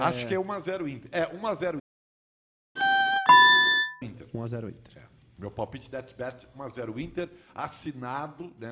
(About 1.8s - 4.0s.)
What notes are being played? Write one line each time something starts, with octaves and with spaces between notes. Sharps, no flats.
G5
B5 A6